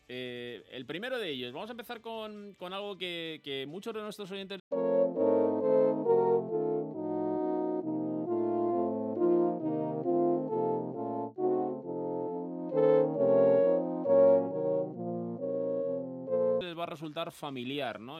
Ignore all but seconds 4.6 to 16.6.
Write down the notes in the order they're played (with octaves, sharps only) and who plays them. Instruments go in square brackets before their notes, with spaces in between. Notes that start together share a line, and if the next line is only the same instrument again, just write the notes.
[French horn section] F3 A3 C4 A#4 C#5
A2 A3 C4 D#4 A#4 C#5
D#3 A3 C4 D#4 A4 C5
C3 F3 A3 F#4 A#4
D#3 A3 C#4 F4 A4
A2 F3 A3 D#4 F#4
F3 A#3 C#4
C3 F3 A#3 D#4
A#2 A3 D#4 F4
A2 A3 C4
F3 A#3 D#4 F4
C3 D#3 A#3 D#4
D#3 A3 C4 F4
C3 F3 A#3 D#4 F4 A4
A#2 A3 C#4 F4 A4
C#3 A3 C4 D#4 F#4
C3 F3 C4 D#4 F4 A4
F3 C4 D#4
D#3 A#3 C#4 A4 C5
C3 F3 A3 C#4 A#4 C#5
F3 C4 D#4
A#2 F#3 A#3 C#4 A#4 C#5
C3 D#3 F#3 A#4 C#5
A#2 F3 A#3
C3 F#3 C4 D#4 A#4 C#5
C3 F3 C4
A#2 F3 A#3 A4 C5